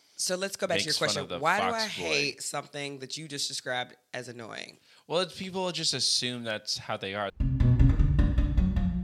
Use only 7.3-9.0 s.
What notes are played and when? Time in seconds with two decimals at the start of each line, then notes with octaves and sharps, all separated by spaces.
7.40 C3
7.60 B2
7.79 C#3
7.89 D#3
7.99 D3
8.19 D3
8.38 D3
8.57 F#3
8.76 F3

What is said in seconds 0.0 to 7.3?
So let's go back to your question. Why do I boy. hate something that you just described as annoying? Well, it's people just assume that's how they are.